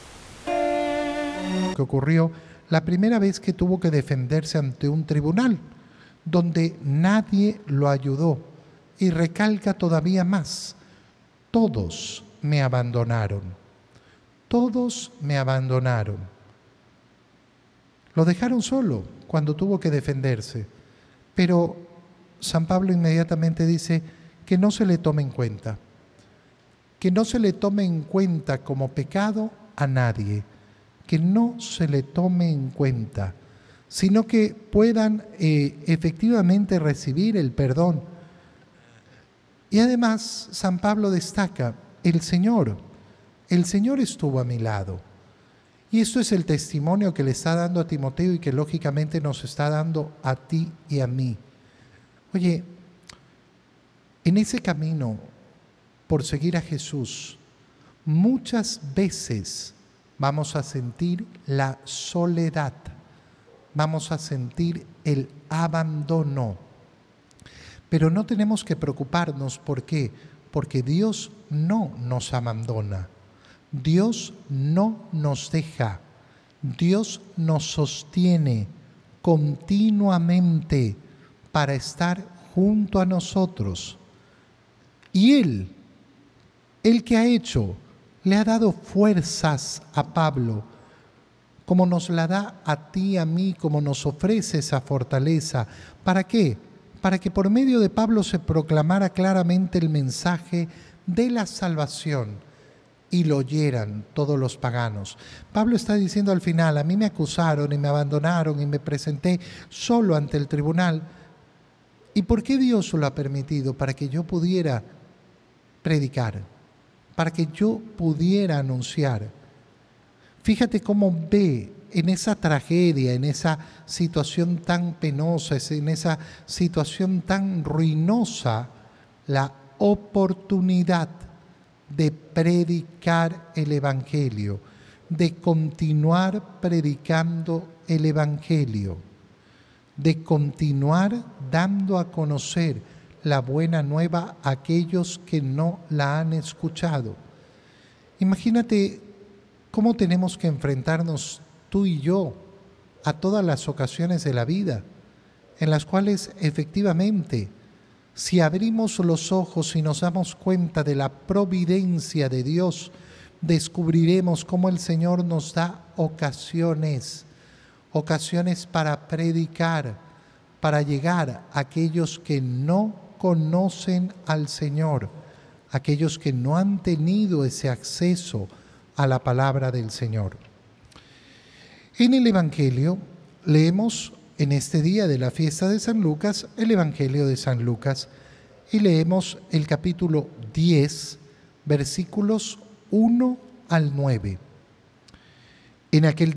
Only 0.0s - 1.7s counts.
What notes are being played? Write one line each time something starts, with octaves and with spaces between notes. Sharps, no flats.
D4 F4 D5 E5
F#3 A#5 A#6